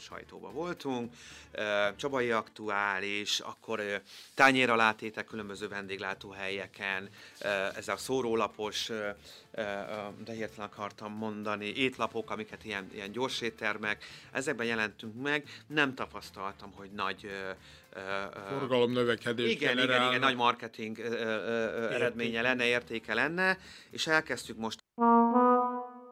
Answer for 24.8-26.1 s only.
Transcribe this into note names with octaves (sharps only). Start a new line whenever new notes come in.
A#3
B3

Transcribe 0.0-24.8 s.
sajtóban voltunk, Csabai Aktuális, akkor tányéralátétek különböző vendéglátóhelyeken, ez a szórólapos, de hirtelen akartam mondani, étlapok, amiket ilyen, ilyen gyors éttermek, ezekben jelentünk meg, nem tapasztaltam, hogy nagy forgalom növekedés igen, igen, igen, nagy marketing eredménye lenne, értéke lenne, és elkezdtük most